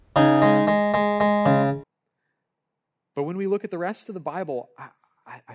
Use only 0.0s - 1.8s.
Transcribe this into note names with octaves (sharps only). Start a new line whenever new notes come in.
C#3 D#4 G#4
G#3
G#3
G#3
G#3
C#3